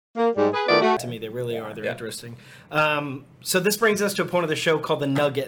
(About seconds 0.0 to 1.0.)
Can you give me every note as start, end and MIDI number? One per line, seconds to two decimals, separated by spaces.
0.17 0.29 58
0.36 0.47 44
0.36 0.47 55
0.36 0.47 56
0.53 0.63 68
0.53 0.63 71
0.68 0.81 51
0.68 0.81 57
0.68 0.81 59
0.68 0.81 64
0.68 0.81 65
0.68 0.81 74
0.81 0.94 57
0.81 0.94 66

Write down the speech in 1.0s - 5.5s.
to me. They really are. They're Yeah. interesting. Um, so this brings us to a point of the show called the Nugget.